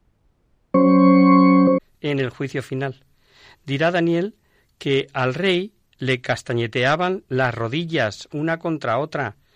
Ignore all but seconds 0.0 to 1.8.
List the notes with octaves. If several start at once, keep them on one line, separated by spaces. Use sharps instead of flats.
F#3 C#4 C5 C#6